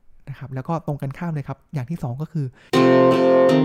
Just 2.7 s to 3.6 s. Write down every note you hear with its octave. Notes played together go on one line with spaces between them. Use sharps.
C3 F3 A3 C4
C3 F3 A3
D#3 C4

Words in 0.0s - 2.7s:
นะครับ แล้วก็ตรงกันข้ามเลยครับ อย่างที่ 2 ก็คือ